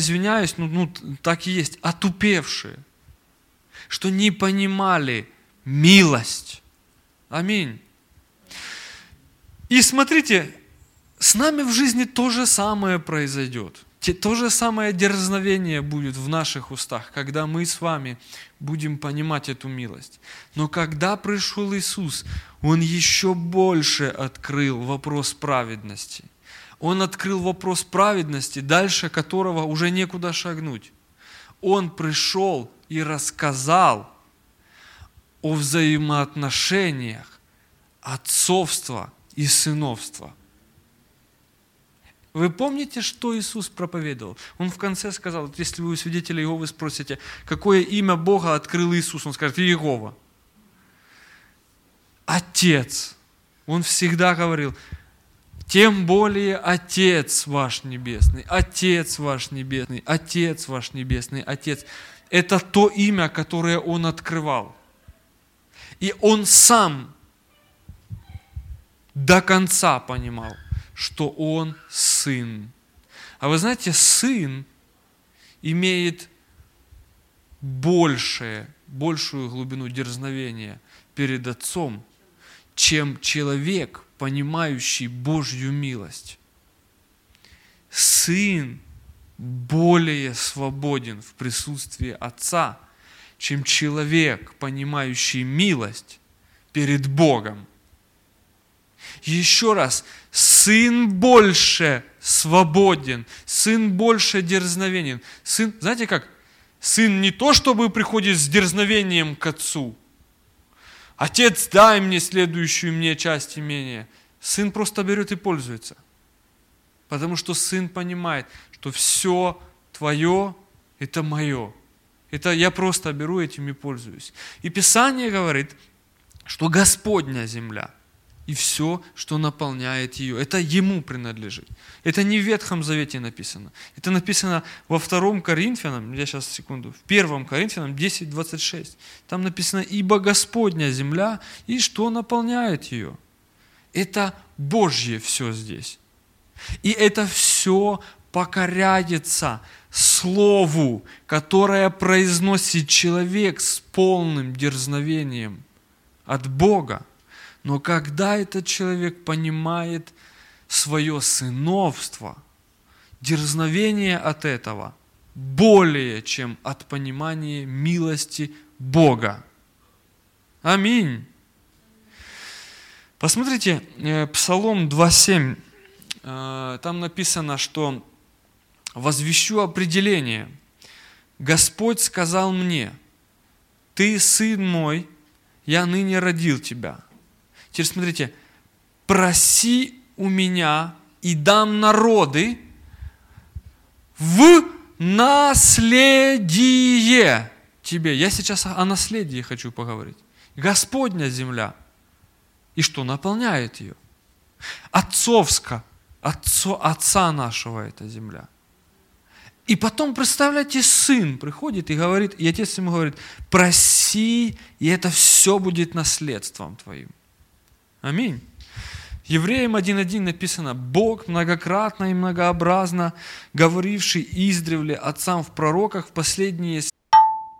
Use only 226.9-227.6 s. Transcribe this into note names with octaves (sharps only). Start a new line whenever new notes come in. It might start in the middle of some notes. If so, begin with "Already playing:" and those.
A5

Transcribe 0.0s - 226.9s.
извиняюсь, ну, ну так и есть, отупевшие, что не понимали милость. Аминь. И смотрите, с нами в жизни то же самое произойдет. То же самое дерзновение будет в наших устах, когда мы с вами будем понимать эту милость. Но когда пришел Иисус, Он еще больше открыл вопрос праведности. Он открыл вопрос праведности, дальше которого уже некуда шагнуть. Он пришел и рассказал о взаимоотношениях отцовства и сыновства. Вы помните, что Иисус проповедовал? Он в конце сказал, вот если вы у свидетеля Иеговы спросите, какое имя Бога открыл Иисус, он скажет, Иегова. Отец. Он всегда говорил, тем более Отец ваш Небесный, Отец ваш Небесный, Отец ваш Небесный, Отец. Это то имя, которое Он открывал. И Он сам до конца понимал– что он сын. А вы знаете, сын имеет большее, большую глубину дерзновения перед Отцом, чем человек, понимающий Божью милость. Сын более свободен в присутствии Отца, чем человек, понимающий милость перед Богом. Еще раз, сын больше свободен, сын больше дерзновенен. Сын, знаете как? Сын не то, чтобы приходит с дерзновением к отцу. Отец, дай мне следующую мне часть имения. Сын просто берет и пользуется. Потому что сын понимает, что все твое– это мое. Это я просто беру этим и пользуюсь. И Писание говорит, что Господня земля– и все, что наполняет ее. Это ему принадлежит. Это не в Ветхом Завете написано. Это написано во втором Коринфянам, я сейчас секунду, в первом Коринфянам 10.26. Там написано, ибо Господня земля, и что наполняет ее. Это Божье все здесь. И это все покоряется Слову, которое произносит человек с полным дерзновением от Бога. Но когда этот человек понимает свое сыновство, дерзновение от этого более, чем от понимания милости Бога. Аминь. Посмотрите, э, Псалом 2.7. Э, там написано, что возвещу определение. Господь сказал мне, ты сын мой, я ныне родил тебя. Теперь смотрите, проси у меня и дам народы в наследие тебе. Я сейчас о наследии хочу поговорить. Господня земля. И что наполняет ее? Отцовска, отцо, отца нашего эта земля. И потом, представляете, сын приходит и говорит, и отец ему говорит, проси, и это все будет наследством твоим. Аминь. Евреям 1.1 написано, Бог многократно и многообразно, говоривший издревле отцам в пророках в последние